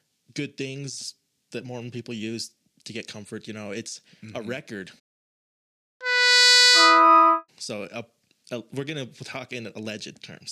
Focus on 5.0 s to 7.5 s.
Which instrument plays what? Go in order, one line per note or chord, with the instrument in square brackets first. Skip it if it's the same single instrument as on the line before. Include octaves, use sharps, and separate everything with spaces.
[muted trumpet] B4
[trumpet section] E4 D#6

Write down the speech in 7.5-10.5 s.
So a, a, we're going to talk in alleged terms.